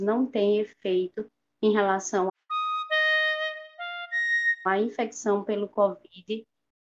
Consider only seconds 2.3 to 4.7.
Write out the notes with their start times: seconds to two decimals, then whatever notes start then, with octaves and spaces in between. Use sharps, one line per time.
2.50 D#6
2.90 D#5
3.78 F5
4.11 A#6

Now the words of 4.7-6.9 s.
à infecção pelo COVID,